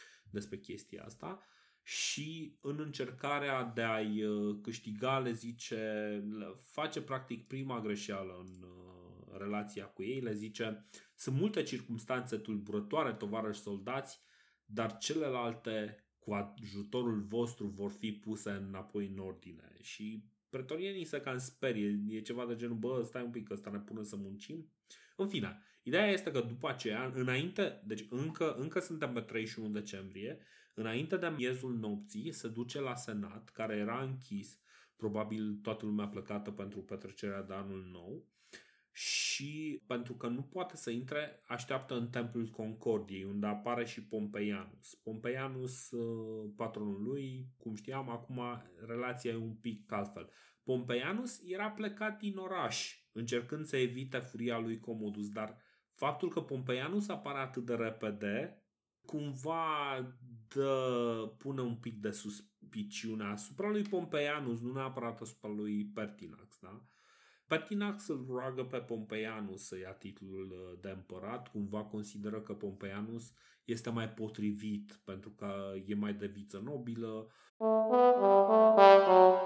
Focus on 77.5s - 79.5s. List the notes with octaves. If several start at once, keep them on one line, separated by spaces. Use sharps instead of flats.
A3
B3
G3
A3
G3
F#3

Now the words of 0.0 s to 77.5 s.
despre chestia asta. Și în încercarea de a-i uh, câștiga, le zice, face practic prima greșeală în uh, relația cu ei, le zice sunt multe circunstanțe tulburătoare, tovarăși soldați, dar celelalte cu ajutorul vostru vor fi puse înapoi în ordine. Și pretorienii se cam sperie, e ceva de genul, bă, stai un pic, ăsta ne pune să muncim. În fine, ideea este că după aceea, înainte, deci încă, încă suntem pe 31 decembrie, înainte de miezul nopții se duce la senat, care era închis, probabil toată lumea plecată pentru petrecerea de anul nou, și pentru că nu poate să intre, așteaptă în Templul Concordiei, unde apare și Pompeianus. Pompeianus, uh, patronul lui, cum știam, acum relația e un pic altfel. Pompeianus era plecat din oraș, încercând să evite furia lui Comodus, dar faptul că Pompeianus apare atât de repede, cumva dă, pune un pic de suspiciune asupra lui Pompeianus, nu neapărat asupra lui Pertinax, da? Pertinax îl roagă pe Pompeianus să ia titlul uh, de împărat, cumva consideră că Pompeianus este mai potrivit pentru că e mai de viță nobilă,